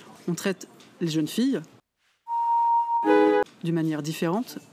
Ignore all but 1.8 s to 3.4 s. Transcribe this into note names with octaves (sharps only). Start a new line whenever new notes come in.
A#5
D#4 G#4 B4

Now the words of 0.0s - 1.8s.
on traite les jeunes filles